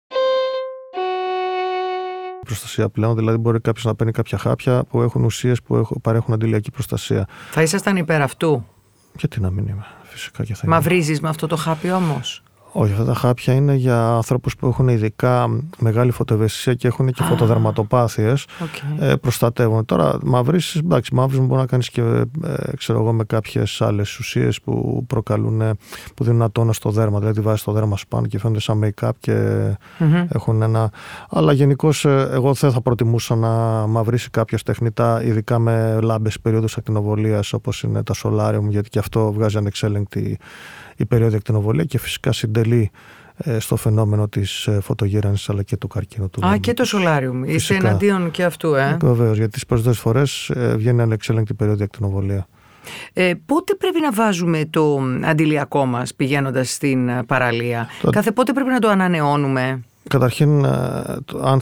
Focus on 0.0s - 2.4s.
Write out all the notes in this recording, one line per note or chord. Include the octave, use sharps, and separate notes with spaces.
C5
F#4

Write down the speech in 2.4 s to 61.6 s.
προστασία πλέον. Δηλαδή μπορεί κάποιος να παίρνει κάποια χάπια που έχουν ουσίες που παρέχουν αντιλιακή προστασία. Θα ήσασταν υπέρ αυτού; Γιατί να μην είμαι, φυσικά και θα Μα βρίζεις με αυτό το χάπι όμως; Όχι, αυτά τα χάπια είναι για άνθρωπους που έχουν ειδικά μεγάλη φωτοευαισθησία και έχουν και ah. φωτοδερματοπάθειε. Okay. Ε, προστατεύουν. Τώρα, μαυρίσει, εντάξει, μαύρι μπορεί να κάνεις και ε, ξέρω εγώ, με κάποιες άλλες ουσίες που προκαλούν, που δίνουν ένα τόνο στο δέρμα. Δηλαδή, βάζει το δέρμα σου πάνω και φαίνονται σαν make-up και mm-hmm. έχουν ένα. Αλλά γενικώς, ε, εγώ δεν θα προτιμούσα να μαυρίσει κάποιος τεχνητά, ειδικά με λάμπες περίοδου ακτινοβολίας όπως είναι τα solarium, γιατί και αυτό βγάζει ανεξέλεγκτη η περίοδο εκτενοβολία και φυσικά συντελεί ε, στο φαινόμενο της ε, φωτογύρανσης αλλά και του καρκίνου του. Α, και το σολάριουμ. Είστε εναντίον και αυτού, ε. Βεβαίως, γιατί τις περισσότερες φορές ε, βγαίνει ανεξέλεγκτη περίοδο εκτενοβολία. Ε, πότε πρέπει να βάζουμε το αντιλιακό μας πηγαίνοντας στην παραλία; Κάθε πότε πρέπει να το ανανεώνουμε; Καταρχήν, αν